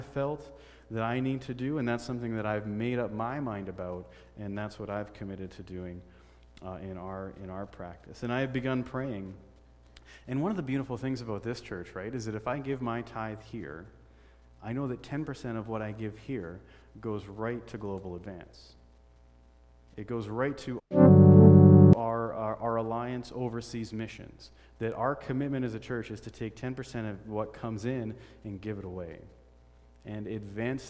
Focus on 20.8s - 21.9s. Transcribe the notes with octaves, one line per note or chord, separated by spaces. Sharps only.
G2 D3 F#3 C4 D4
A3